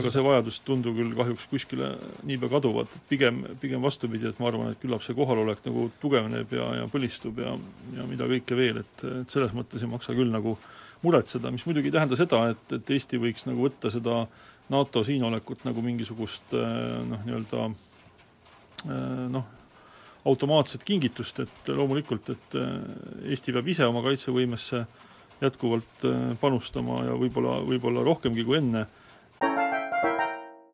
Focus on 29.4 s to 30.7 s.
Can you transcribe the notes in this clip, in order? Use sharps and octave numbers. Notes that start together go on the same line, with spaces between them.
C#4 E4 A4 C#5 G5 A#5
F5 A5
E5 G5
F5
E4 A#4 C#5 E5 G5
G5 A#5